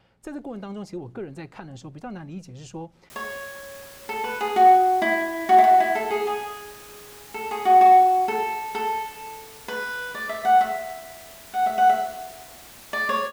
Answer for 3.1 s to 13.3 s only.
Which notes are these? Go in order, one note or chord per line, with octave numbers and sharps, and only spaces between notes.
C#5
A4
B4
G#4
F#4
E4
F#4
E4
F#4
E4
A4
G#4
G#4
A4
G#4
F#4
F#4
A4
A4
B4
D5
E5
F#5
E5
F#5
E5
F#5
E5
D5
C#5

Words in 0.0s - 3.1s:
在这过程当中，其实我个人在看的时候比较难理解，是说，